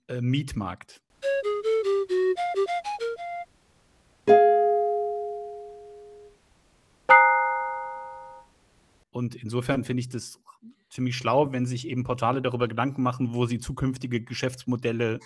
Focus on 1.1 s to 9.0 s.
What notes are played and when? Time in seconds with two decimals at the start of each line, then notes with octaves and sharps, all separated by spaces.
1.23 C#5
1.44 G#4
1.63 A4
1.84 G4
2.09 F#4
2.37 F5
2.55 G4
2.67 F5
2.84 G#5
3.00 A#4
3.17 F5
4.27 G#4 F5
7.09 C5 G#5 A#5 D#6 F#6 C7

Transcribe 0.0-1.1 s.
äh, Mietmarkt.